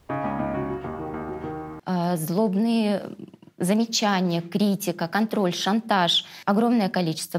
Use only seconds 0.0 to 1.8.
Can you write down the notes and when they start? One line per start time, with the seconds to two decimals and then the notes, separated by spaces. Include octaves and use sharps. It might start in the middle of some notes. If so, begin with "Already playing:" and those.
0.09 C#3 D#4
0.23 C#2 C#4
0.39 C#2 D#4
0.53 C#3 F#4
0.70 F#3
0.84 D#2
0.99 D#3
1.14 D#2
1.29 F#3
1.44 D#3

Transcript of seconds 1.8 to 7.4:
злобные замечания, критика, контроль, шантаж, огромное количество.